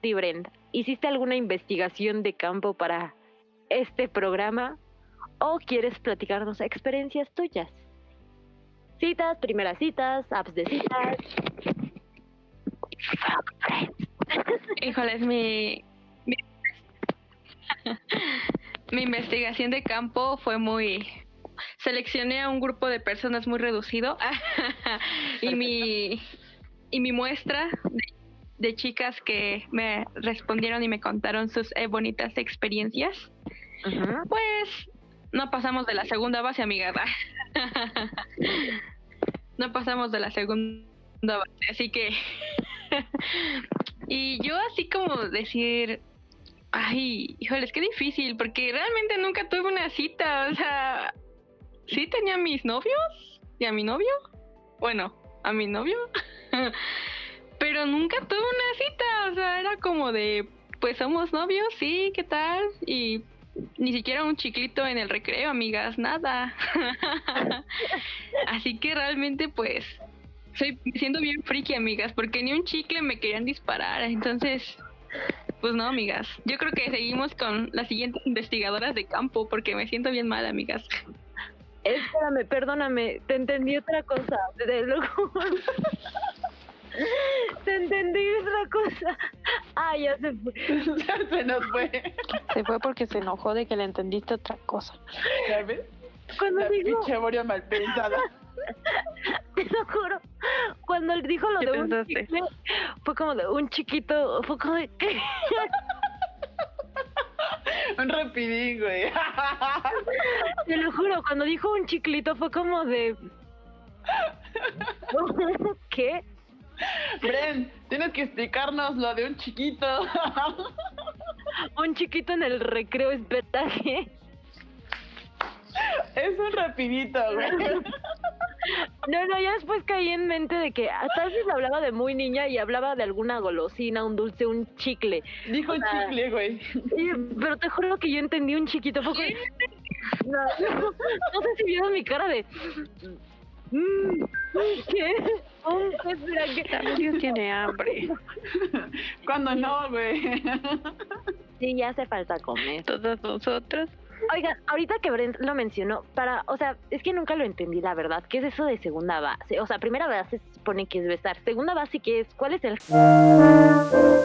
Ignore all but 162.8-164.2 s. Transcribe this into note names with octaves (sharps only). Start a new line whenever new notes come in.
D#3 F5
D4
E2 D4 C5